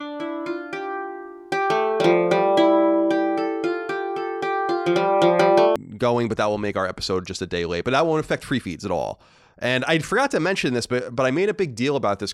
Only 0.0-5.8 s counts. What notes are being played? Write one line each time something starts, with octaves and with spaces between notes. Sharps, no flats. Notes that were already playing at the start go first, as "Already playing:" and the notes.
Already playing: D4
E4
F4
G4
G4
A3
F3 G3
G3
E4
G4
A4
F4
G4
A4
G4
F4
F3
G3
F3
G3
A3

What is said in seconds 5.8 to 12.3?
going, but that will make our episode just a day late. But that won't affect free feeds at all. And I forgot to mention this, but but I made a big deal about this,